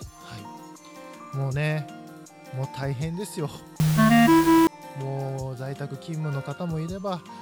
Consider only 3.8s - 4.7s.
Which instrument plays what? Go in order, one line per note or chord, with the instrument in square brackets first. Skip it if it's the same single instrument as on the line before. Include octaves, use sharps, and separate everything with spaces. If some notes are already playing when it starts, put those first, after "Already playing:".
Already playing: [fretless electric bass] D#3
[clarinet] A3
A#3
E4
E4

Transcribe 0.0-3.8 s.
はい。もうねもう大変ですよ。